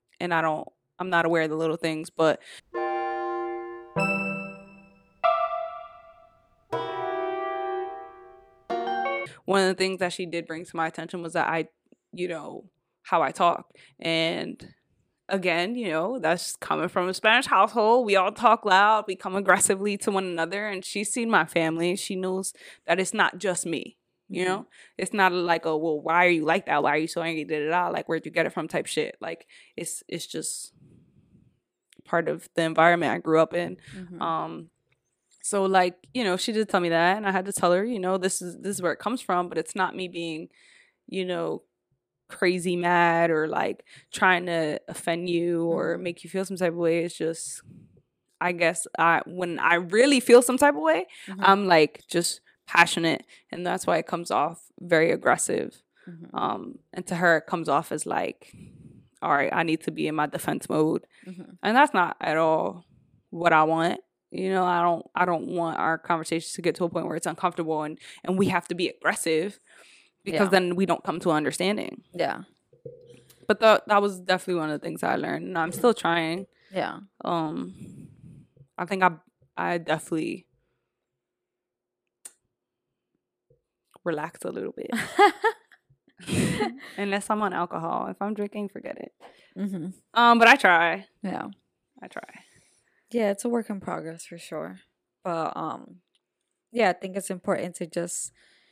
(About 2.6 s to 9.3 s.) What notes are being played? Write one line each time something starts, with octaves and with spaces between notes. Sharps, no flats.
F4 A#4 D#5 G5
E3 G3 E6 E7
E5 F5 D6
E4 F#4 G4 A#4
A#3 F4 F#4
G5
C#5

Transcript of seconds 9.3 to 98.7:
one of the things that she did bring to my attention was that I you know how I talk and again, you know, that's coming from a Spanish household. We all talk loud, we come aggressively to one another, and she's seen my family. She knows that it's not just me. You know, it's not like, oh, well, why are you like that? Why are you so angry? Da, da, da. Like, where'd you get it from? Type shit. Like, it's it's just part of the environment I grew up in. Mhm. Um, so like, you know, she did tell me that, and I had to tell her, you know, this is this is where it comes from, but it's not me being, you know, crazy mad or like trying to offend you or Mm-hmm. make you feel some type of way. It's just, I guess, I when I really feel some type of way, Mhm. I'm like just passionate, and that's why it comes off very aggressive. Mhm. Um, and to her, it comes off as like, all right, I need to be in my defense mode, Mhm. and that's not at all what I want. You know, I don't, I don't want our conversations to get to a point where it's uncomfortable and and we have to be aggressive because Yeah. then we don't come to understanding. Yeah. But that that was definitely one of the things I learned, and I'm still trying. Yeah. Um, I think I I definitely relax a little bit. Unless I'm on alcohol. If I'm drinking, forget it. hmm Um, but I try. Yeah. I try. Yeah, it's a work in progress for sure. But um yeah, I think it's important to just